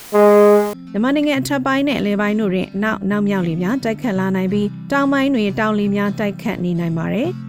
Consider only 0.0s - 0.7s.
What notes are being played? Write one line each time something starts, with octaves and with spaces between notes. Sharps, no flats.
G#3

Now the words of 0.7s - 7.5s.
မြန်မာနိုင်ငံအထက်ပိုင်းနဲ့အလယ်ပိုင်းတို့တွင်နောက်နောက်မြောက်လေများတိုက်ခတ်လာနိုင်ပြီးတောင်ပိုင်းတွင်တောင်လေများတိုက်ခတ်နေနိုင်ပါတယ်။